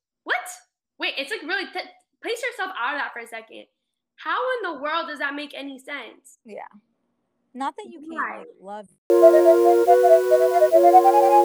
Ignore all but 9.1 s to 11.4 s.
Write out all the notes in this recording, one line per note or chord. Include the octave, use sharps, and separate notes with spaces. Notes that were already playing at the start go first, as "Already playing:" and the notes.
Already playing: F4 A#4 C#5
E5
D#5
E5
F5
F#4 B4 F5
F5
E5
D#5
E5
F5
D#5
F4 A#4 C#5 E5
F5
F#5
G5
G#5
G5
G#5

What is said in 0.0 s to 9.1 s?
what? Wait, it's like really th- place yourself out of that for a second. How in the world does that make any sense? Yeah, not that you can't like, love